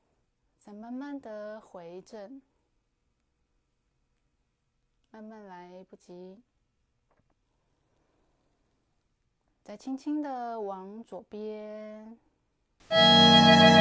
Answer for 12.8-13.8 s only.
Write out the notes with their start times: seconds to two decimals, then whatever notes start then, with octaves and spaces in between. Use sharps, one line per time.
12.92 F#2 D#3 A#3 E5 G#5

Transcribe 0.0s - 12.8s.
再慢慢的回正，慢慢来，不急。再轻轻的往左边，